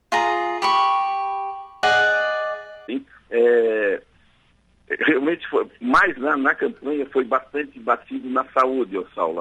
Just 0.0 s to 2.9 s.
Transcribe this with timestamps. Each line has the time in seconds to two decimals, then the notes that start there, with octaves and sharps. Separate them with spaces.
0.12 F4 G#4 A#5
0.62 G4 B5 C#6
1.83 G#4 D5 D#5 F#5